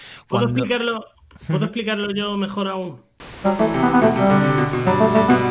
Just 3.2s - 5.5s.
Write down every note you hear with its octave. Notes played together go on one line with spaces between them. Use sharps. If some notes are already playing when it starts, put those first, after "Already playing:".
F#3 G3
E3 A3
C3
B3
B3
B2 A3
C3 G3
D3
C3
B2
B2
G2 F#3
A3
G2 A3
B2 B3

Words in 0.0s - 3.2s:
¿Puedo, explicarlo, ¿Puedo explicarlo yo mejor aún?